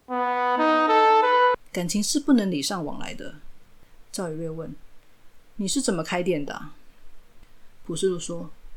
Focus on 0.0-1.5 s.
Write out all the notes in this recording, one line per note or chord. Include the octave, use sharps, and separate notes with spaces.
B3
D#4
A4
B4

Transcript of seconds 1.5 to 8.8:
感情是不能礼尚往来的。赵宇瑞问：“你是怎么开店的？”普世路说